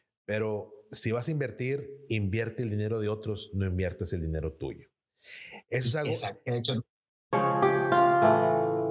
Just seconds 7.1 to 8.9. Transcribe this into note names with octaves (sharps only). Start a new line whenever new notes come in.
C#3 F3 G#3 C#5
G4
F4
A2 E3 A3